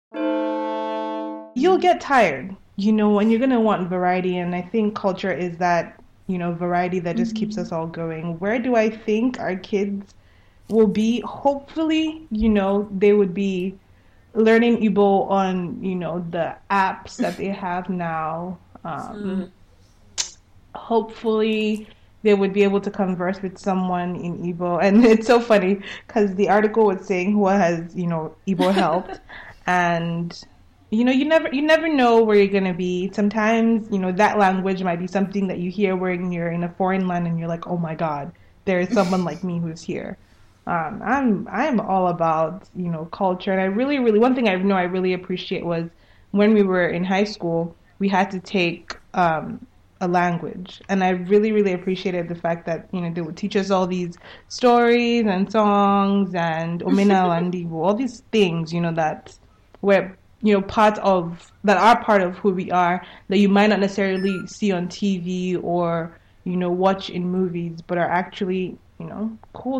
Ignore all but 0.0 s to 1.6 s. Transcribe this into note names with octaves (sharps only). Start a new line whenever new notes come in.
A3 D#4 C5